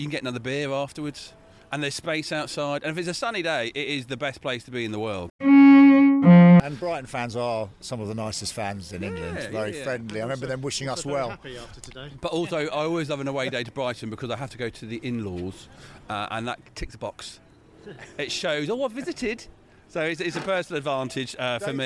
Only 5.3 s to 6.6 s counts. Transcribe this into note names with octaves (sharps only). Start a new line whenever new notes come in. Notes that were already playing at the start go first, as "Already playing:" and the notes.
C#4
F3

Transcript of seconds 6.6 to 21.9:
And Brighton fans are some of the nicest fans in England. Very yeah. friendly. I remember them wishing us well. Happy after today. But also, I always love an away day to Brighton because I have to go to the in-laws, uh, and that ticks a box. It shows, oh, I've visited. So it's, it's a personal advantage uh, for me.